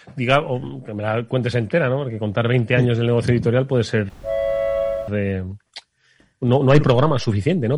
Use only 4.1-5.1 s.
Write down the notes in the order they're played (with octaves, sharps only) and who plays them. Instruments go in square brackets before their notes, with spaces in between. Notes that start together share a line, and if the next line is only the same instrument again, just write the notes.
[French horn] C#5 [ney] E5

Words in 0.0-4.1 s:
diga o que me la cuentes entera, ¿no? Porque contar 20 años del negocio editorial puede ser...